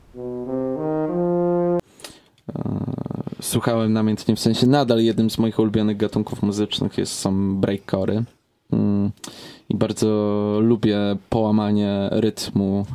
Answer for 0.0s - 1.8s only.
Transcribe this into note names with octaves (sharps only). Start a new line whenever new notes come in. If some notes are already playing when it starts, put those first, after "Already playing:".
B2
C3
D#3
F3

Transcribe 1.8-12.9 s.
e, słuchałem namiętnie, w sensie nadal jednym z moich ulubionych gatunków muzycznych jest, są breakcory. I bardzo lubię połamanie rytmu.